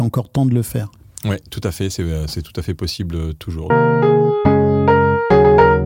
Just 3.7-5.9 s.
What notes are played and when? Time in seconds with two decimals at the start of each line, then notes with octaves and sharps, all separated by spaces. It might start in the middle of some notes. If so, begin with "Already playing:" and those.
Already playing: C3 D#3 A#3 A#4
4.02 G#4
4.45 F#2 C#3 G#3 C#4 G#4
4.88 A#4
5.30 D#2 C#3 F#3 G#4
5.45 G#4
5.58 A#4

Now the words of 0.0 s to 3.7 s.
encore temps de le faire. Oui, tout à fait, c'est euh, c'est tout à fait possible toujours.